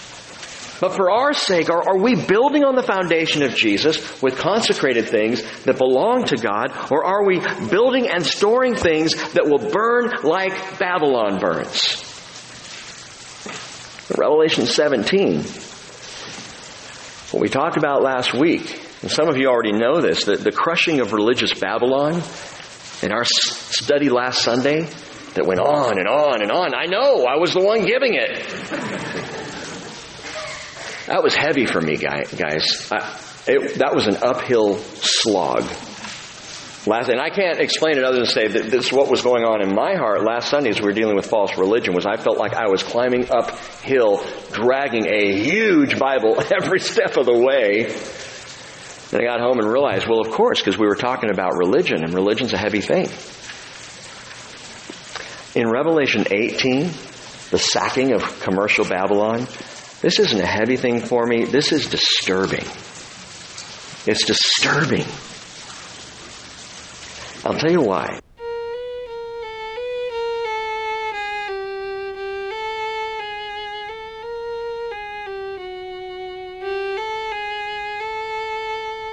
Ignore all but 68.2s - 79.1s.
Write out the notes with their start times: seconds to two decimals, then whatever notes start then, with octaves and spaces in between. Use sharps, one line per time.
68.39 A#4
68.74 B4
69.08 A#4
69.42 A4
69.76 B4
70.11 A#4
70.45 A4
71.13 G#4
71.48 G4
72.17 G4
72.51 A4
73.19 G#4
73.88 A4
74.22 A#4
74.91 G#4
75.26 G4
75.60 F#4
76.62 G4
76.97 A4
77.32 G#4
78.00 A4